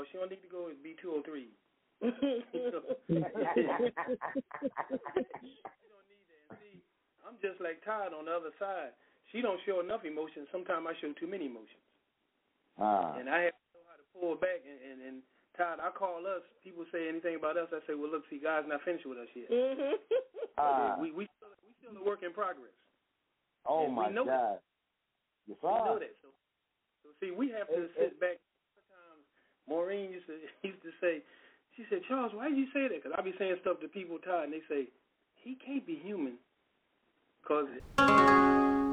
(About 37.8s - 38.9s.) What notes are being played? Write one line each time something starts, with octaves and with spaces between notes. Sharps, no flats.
C#4
G#3
F#4
G#4